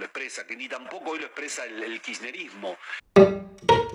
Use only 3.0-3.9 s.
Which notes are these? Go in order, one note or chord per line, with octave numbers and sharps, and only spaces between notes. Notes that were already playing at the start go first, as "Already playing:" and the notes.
G3
A#4